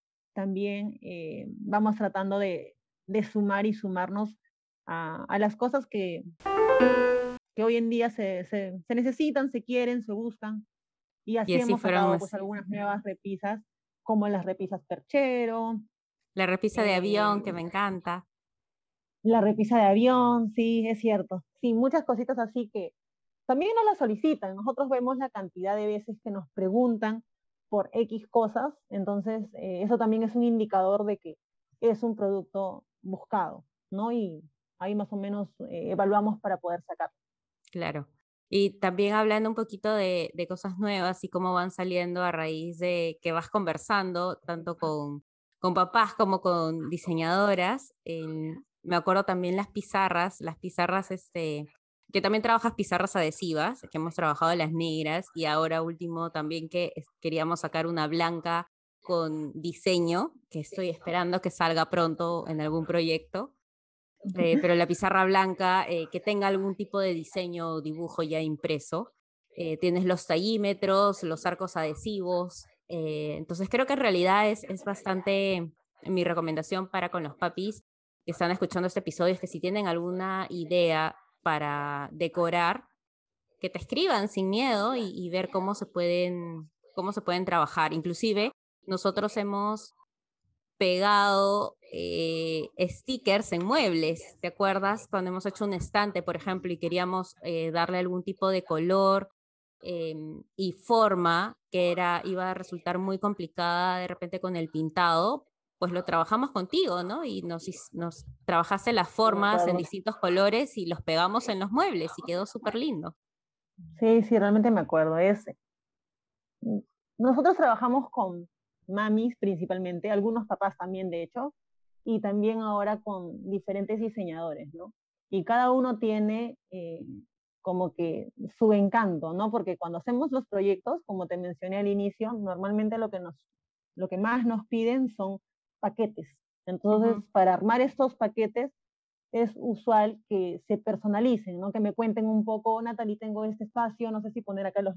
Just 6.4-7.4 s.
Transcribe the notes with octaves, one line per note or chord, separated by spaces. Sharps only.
G4
A4
C5
B3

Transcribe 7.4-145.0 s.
que, hoy en día se, se, necesitan, se quieren, se buscan. Y así, hemos sacado pues, algunas nuevas repisas, como las repisas perchero. La repisa de avión, que me eh, encanta. La repisa de avión, sí, es cierto. Sí, muchas cositas así que también nos las solicitan. Nosotros vemos la cantidad de veces que nos preguntan por X cosas, entonces eh, eso también es un indicador de que es un producto buscado, ¿no? Y ahí más o menos eh, evaluamos para poder sacar. Claro. Y también hablando un poquito de, cosas nuevas y cómo van saliendo a raíz de que vas conversando tanto con, con papás como con diseñadoras. me acuerdo también las pizarras, las pizarras, este, que también trabajas pizarras adhesivas, que hemos trabajado las negras y ahora último también que queríamos sacar una blanca con diseño, que estoy esperando que salga pronto en algún proyecto. Eh, pero la pizarra blanca eh, que tenga algún tipo de diseño o dibujo ya impreso. Eh, tienes los tallímetros, los arcos adhesivos. entonces creo que en realidad es, es bastante mi recomendación para con los papis que están escuchando este episodio, es que si tienen alguna idea para decorar, que te escriban sin miedo y, ver cómo se pueden cómo se pueden trabajar. Inclusive nosotros hemos pegado eh, stickers en muebles, ¿te acuerdas? Cuando hemos hecho un estante, por ejemplo, y queríamos eh, darle algún tipo de color em, y forma, que era, iba a resultar muy complicada de repente con el pintado, pues lo trabajamos contigo, ¿no? Y nos, nos trabajaste las formas en distintos colores y los pegamos en los muebles y quedó súper lindo. Sí, sí, realmente me acuerdo. Es, nosotros trabajamos con mamis principalmente, algunos papás también, de hecho, y también ahora con diferentes diseñadores, ¿no? Y cada uno tiene eh, como que su encanto, ¿no? Porque cuando hacemos los proyectos, como te mencioné al inicio, normalmente lo que, nos, lo que más nos piden son paquetes. Entonces, para armar estos paquetes es usual que se personalicen, ¿no? Que me cuenten un poco, Natalie, tengo este espacio, no sé si poner acá los